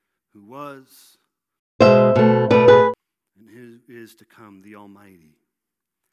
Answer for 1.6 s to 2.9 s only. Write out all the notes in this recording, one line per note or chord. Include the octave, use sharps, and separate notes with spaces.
B2 G#3 C5 E5
B2 A3
B2 A3 B4 D5
G#4 B4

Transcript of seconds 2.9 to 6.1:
and who is to come, the Almighty.